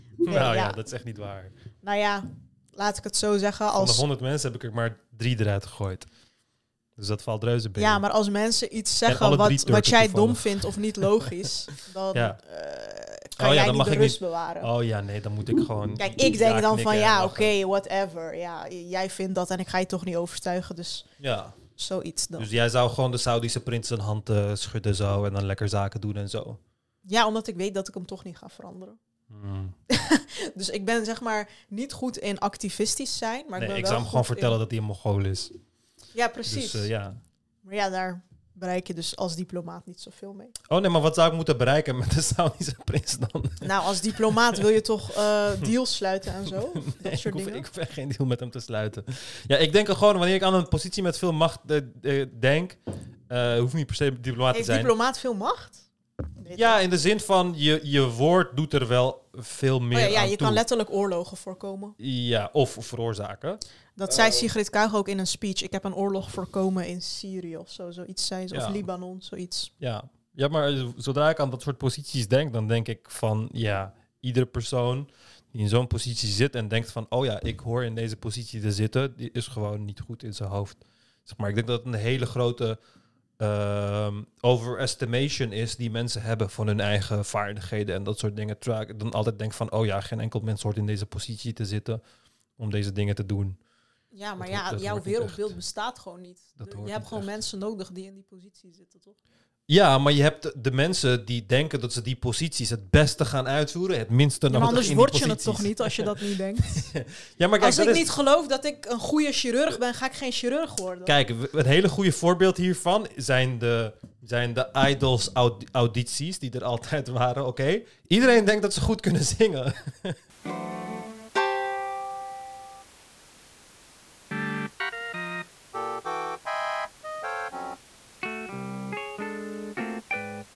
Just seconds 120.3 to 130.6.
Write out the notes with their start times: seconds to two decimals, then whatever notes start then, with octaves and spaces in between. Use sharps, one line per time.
120.45 E3 F#3 A3 D4 B4 C5 F#5
121.35 G4 C5 A5 C#6
124.31 D3 G3 A3
124.80 G4 F5 F#5 A#5 B5 C#6
124.92 A#4 F5
125.14 F3 D#5 A#5
125.74 A#2 G4 A4
126.05 E3 F#4 A4 G5 D6
126.46 D#5 E5 G5 G#5 B5 C6
127.04 D#5
127.23 A4 C5 C#5 F5 G5
127.52 F2 F#3 C4 C#4
128.23 A3 F#4
128.49 C2 G3
128.93 G#4 C#5
129.18 G#3 D4 A4
129.77 A3 A#3 C4 F4 F#4
130.11 G#2 B4 D5 G5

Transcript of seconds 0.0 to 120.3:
nee, nou ja. ja. dat is echt niet waar. nou ja, laat ik het zo zeggen. Van de Als, 100 mensen heb ik er maar drie eruit gegooid. Dus dat valt reuze binnen. ja, maar als mensen iets zeggen wat, wat jij toevallig. dom vindt of niet logisch, dan Ja. eh, kan Oh ja, jij dan niet mag de ik rust niet- bewaren. Oh ja, nee, dan moet ik gewoon. Kijk, ik denk dan van ja, oké, whatever. Ja, jij vindt dat en ik ga je toch niet overtuigen, dus Ja. zoiets dan. Dus jij zou gewoon de Saudische prins een hand eh, schudden zo en dan lekker zaken doen en zo. Ja, omdat ik weet dat ik hem toch niet ga veranderen. Hmm. Dus ik ben zeg maar niet goed in activistisch zijn, maar ik ben ik wel zou hem gewoon vertellen in- dat hij een Mongool is. Ja, precies. Dus ja. Maar ja, daar bereik je dus als diplomaat niet zoveel mee. Oh nee, maar wat zou ik moeten bereiken met de Saudische prins dan? Nou, als diplomaat wil je toch eh, deals sluiten en zo? Dat soort ik, hoef, dingen. ik hoef echt geen deal met hem te sluiten. Ja, ik denk gewoon, wanneer ik aan een positie met veel macht eh, denk, hoeft niet per se diplomaat te Heeft zijn. diplomaat veel macht? Ja, in de zin van je, je woord doet er wel veel meer Oh ja, ja, aan je toe. kan letterlijk oorlogen voorkomen. Ja, of veroorzaken. Dat zei Sigrid Kaag ook in een speech. Ik heb een oorlog voorkomen in Syrië of zo. Zoiets zei ze. Ja. Of Libanon, zoiets. Ja. ja, maar zodra ik aan dat soort posities denk, dan denk ik van ja, iedere persoon die in zo'n positie zit en denkt van oh ja, ik hoor in deze positie te zitten, die is gewoon niet goed in zijn hoofd. Zeg maar, ik denk dat het een hele grote ehm, overestimation is die mensen hebben van hun eigen vaardigheden en dat soort dingen. Terwijl ik dan altijd denk van oh ja, geen enkel mens hoort in deze positie te zitten om deze dingen te doen. Ja, maar Dat ja, hoort- jouw wereldbeeld bestaat gewoon niet. Je hebt gewoon echt. mensen nodig die in die positie zitten, toch? Ja, maar je hebt de, mensen die denken dat ze die posities het beste gaan uitvoeren, het minste Ja, maar nodig anders word je het toch niet als je dat niet denkt. Ja, maar kijk, als ik is- niet geloof dat ik een goede chirurg ben, ga ik geen chirurg worden. Kijk, een hele goede voorbeeld hiervan zijn de, zijn de Idols aud- audities die er altijd waren. Oké, iedereen denkt dat ze goed kunnen zingen.